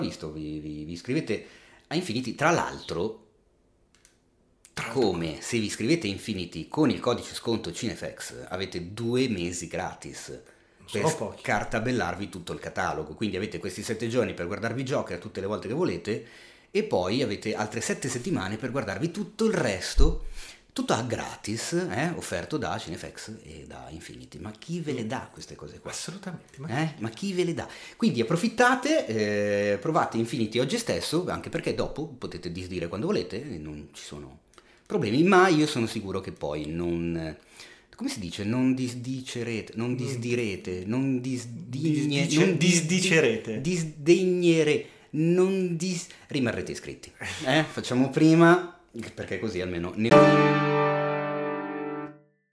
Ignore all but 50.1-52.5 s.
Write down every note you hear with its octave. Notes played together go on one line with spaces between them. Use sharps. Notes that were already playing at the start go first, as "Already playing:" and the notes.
D3 G3 D#4 A4 D5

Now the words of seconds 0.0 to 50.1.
visto, vi, vi- vi iscrivete a Infinity. Tra l'altro, come se vi iscrivete a Infinity con il codice sconto Cinefx, avete due mesi gratis per pochi. cartabellarvi tutto il catalogo. Quindi avete questi sette giorni per guardarvi Joker tutte le volte che volete e poi avete altre sette settimane per guardarvi tutto il resto, tutto a gratis, eh, offerto da Cinefx e da Infinity. Ma chi ve le dà queste cose qua? Assolutamente, ma Eh? Ma chi ve le dà? Quindi approfittate, eh, provate Infinity oggi stesso, anche perché dopo potete disdire quando volete, non ci sono problemi, ma io sono sicuro che poi non... Come si dice? Non disdicerete, non disdirete, non disdigne, Disdice- non dis- disdicerete. Disdegnere, non dis... rimarrete iscritti. Eh? Facciamo prima, perché così almeno ne